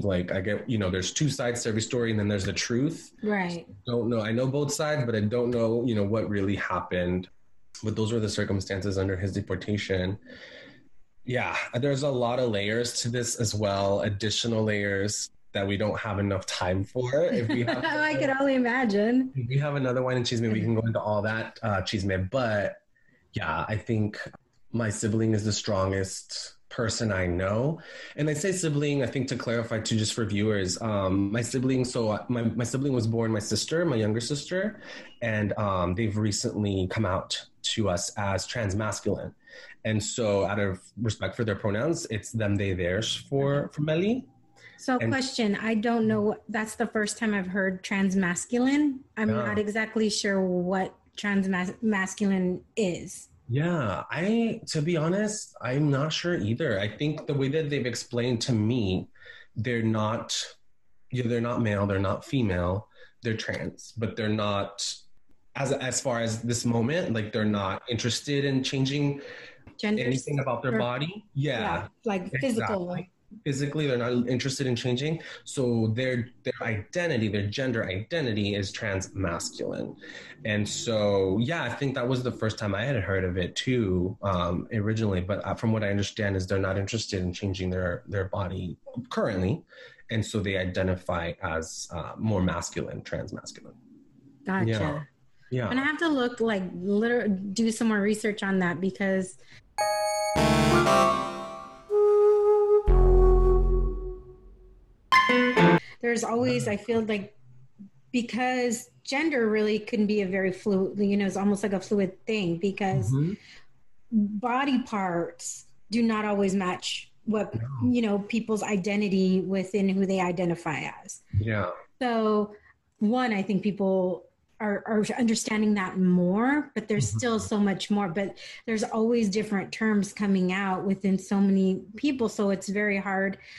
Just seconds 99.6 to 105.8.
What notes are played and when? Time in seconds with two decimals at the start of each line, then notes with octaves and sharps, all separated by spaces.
99.78 D#5 G#5 C#7
100.35 C#2 D#3 A3
100.71 F4 D6 F6
100.86 G3 C4 E5 C#6 D6
101.90 G#4
102.88 F1 F#4
105.12 C6 A6 C7
105.29 B3
105.57 E3 F3 A4